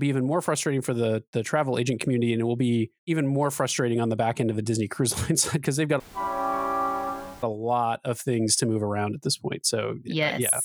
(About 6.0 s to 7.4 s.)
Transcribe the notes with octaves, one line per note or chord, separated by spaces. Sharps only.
G3 C#4 E4 G4 B5
C#6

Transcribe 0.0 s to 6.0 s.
be even more frustrating for the the travel agent community, and it will be even more frustrating on the back end of the Disney Cruise Line side because they've got